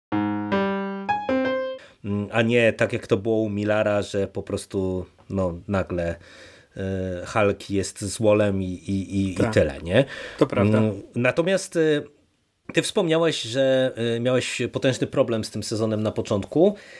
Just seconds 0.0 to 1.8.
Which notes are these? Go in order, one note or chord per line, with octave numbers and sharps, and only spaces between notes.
G#2
G3
G#5
C4
C5